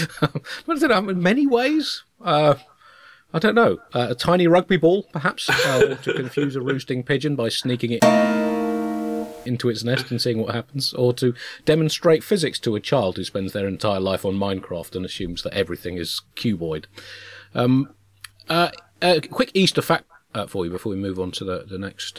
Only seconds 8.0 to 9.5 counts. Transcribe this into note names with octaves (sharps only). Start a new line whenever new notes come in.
A3 A#3 D#4 E4 A#4 A5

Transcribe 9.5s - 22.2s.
into its nest and seeing what happens, or to demonstrate physics to a child who spends their entire life on Minecraft and assumes that everything is cuboid. Um, uh, a quick Easter fact uh, for you before we move on to the, the next